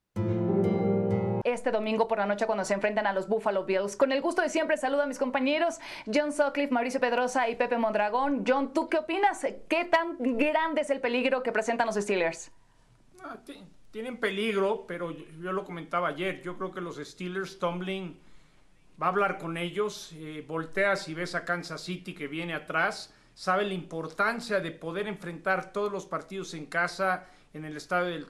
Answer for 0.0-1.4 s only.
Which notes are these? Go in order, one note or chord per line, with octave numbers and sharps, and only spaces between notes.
A2 F3
G3
A#3
G3
A#2